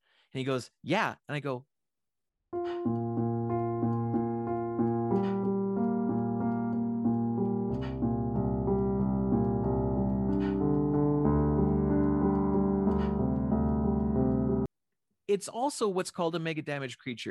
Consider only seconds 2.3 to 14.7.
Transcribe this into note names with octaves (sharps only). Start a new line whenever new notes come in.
F4
A#2
A#2
F4
A#2
A#2
F4
A#2
G3
G3
A#3
A#2
A#3
A#3
A#2
G3
C2
A#2
C2
G3
C2
A#2
C2
G3
D4
D3
D3
D2
G3
D4
G3
G3
D2
C3
D2
G3
C3
G3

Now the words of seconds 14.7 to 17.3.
it's also what's called a mega damage creature.